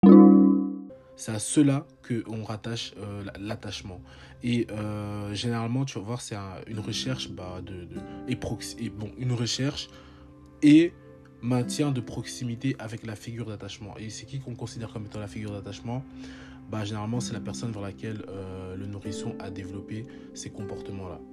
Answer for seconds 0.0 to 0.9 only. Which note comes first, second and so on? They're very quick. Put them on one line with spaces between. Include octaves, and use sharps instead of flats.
G3 C#4 F4 D#4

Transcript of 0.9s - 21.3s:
c'est à cela qu'on rattache euh, l'attachement. Et euh, généralement, tu vas voir, c'est une recherche bah, de, et, une recherche et maintien de proximité avec la figure d'attachement. Et c'est qui qu'on considère comme étant la figure d'attachement? Bah, Généralement, c'est la personne vers laquelle euh, le nourrisson a développé ces comportements-là.